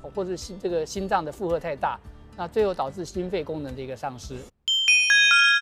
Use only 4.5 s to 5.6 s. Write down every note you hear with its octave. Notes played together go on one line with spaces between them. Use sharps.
G7
D#7
G#6
F6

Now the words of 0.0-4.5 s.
或者是心这个心脏的负荷太大，那最后导致心肺功能的一个丧失，